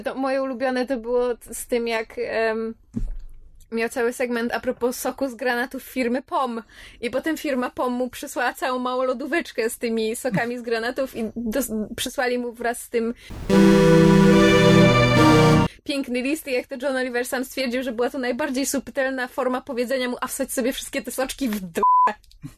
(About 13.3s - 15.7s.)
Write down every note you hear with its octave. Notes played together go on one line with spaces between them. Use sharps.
E3 G3 B4
B2 D5
F#2 D#3 A#3 A#4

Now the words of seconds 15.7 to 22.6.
piękny list i jak to John Oliver sam stwierdził, że była to najbardziej subtelna forma powiedzenia mu, a wsadź sobie wszystkie te soczki w d***.